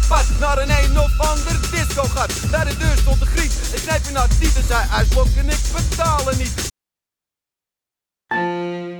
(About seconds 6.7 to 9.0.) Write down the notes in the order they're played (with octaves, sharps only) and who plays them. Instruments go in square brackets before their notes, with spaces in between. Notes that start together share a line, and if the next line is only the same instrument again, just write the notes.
[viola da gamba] F3 [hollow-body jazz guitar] A5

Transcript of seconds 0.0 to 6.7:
pad, naar een een of ander discogat. Bij de deur stond de griet, ik kneep je naar tieten Zei uitblok en ik betalen niet.